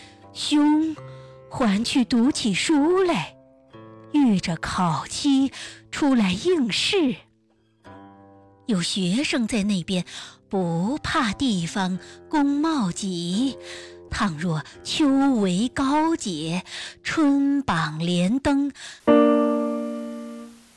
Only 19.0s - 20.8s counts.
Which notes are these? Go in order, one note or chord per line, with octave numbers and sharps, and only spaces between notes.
A#3 D4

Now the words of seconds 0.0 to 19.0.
兄，还去读起书来，遇着考期出来应试。有学生在那边，不怕地方工贸急。倘若秋闱高洁，春榜连登，